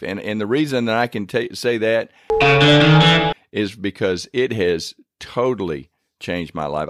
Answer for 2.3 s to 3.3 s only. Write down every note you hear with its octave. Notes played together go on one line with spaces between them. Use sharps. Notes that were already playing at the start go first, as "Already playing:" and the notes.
Already playing: A4 G#5
C#3 F5
D3
D5
D#3
G#5
E3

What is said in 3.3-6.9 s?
is because it has totally changed my life.